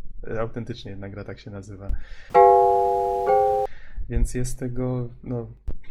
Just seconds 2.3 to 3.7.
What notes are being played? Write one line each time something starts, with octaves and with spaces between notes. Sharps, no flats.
G4 B4 F5 G#5
G#4 C5 G5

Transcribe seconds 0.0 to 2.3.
Autentycznie jedna gra tak się nazywa.